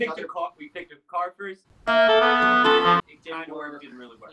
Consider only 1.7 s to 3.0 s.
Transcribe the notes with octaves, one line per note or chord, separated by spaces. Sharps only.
A#3 E5
A4
B3
F#3
C#4 F4 A4
F3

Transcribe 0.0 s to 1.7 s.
picked a car. We picked a car first.